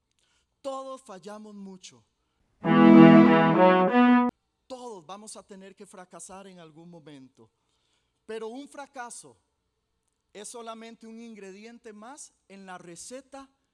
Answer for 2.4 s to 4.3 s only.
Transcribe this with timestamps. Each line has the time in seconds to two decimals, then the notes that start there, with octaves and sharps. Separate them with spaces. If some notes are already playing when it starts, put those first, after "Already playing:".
2.65 E3 G#3 B3 E4
2.96 E3
3.26 E3
3.58 F#3
3.89 B3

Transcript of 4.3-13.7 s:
Todos vamos a tener que fracasar en algún momento. Pero un fracaso es solamente un ingrediente más en la receta